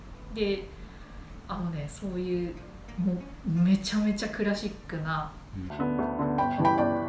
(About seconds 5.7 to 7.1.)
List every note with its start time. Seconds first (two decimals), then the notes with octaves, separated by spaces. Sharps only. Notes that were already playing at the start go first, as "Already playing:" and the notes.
Already playing: D2
5.79 D3 B3
5.99 D2
6.19 D3 B3
6.38 G1 G5 B5
6.58 G2 E3
6.65 G5 B5
6.78 G1 D5 G5